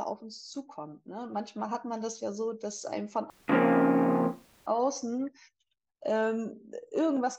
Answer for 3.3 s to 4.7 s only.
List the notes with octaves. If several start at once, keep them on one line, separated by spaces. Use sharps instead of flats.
C#3 F3 A#3 C4 C#4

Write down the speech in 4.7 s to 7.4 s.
außen ähm, irgendwas